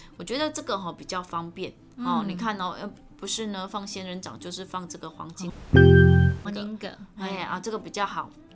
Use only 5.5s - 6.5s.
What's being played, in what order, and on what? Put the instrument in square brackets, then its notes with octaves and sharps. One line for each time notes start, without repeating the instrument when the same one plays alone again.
[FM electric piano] F2 C3 F3 G4 G6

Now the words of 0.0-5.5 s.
我觉得这个哈比较方便哦。你看哦，呃不是呢放仙人掌，就是放这个黄金葛。